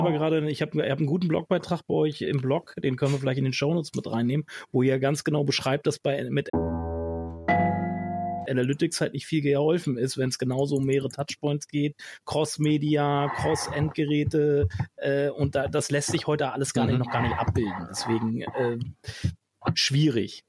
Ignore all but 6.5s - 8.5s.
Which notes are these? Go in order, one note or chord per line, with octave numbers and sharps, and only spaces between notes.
E2
G1 F3 F5 G#5 B6